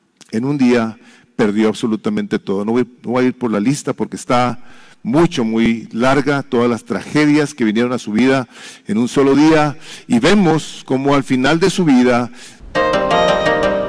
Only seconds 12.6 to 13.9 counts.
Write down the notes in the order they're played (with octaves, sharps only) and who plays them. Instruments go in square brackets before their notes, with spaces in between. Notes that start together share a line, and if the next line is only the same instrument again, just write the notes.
[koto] A#3 D#4 [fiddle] C5
[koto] G3 C4
[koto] F3 A#3 [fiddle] D#5
[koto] G3 C4
A#3 D#4
G3 C4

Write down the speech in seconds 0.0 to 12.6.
En un día perdió absolutamente todo. No voy, a ir por la lista porque está mucho, muy larga, todas las tragedias que vinieron a su vida en un solo día. Y vemos como al final de su vida,